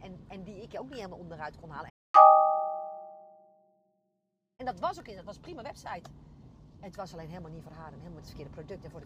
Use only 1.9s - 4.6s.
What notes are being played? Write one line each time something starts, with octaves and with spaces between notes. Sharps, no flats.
D#5 G5 G#5 D6 D#6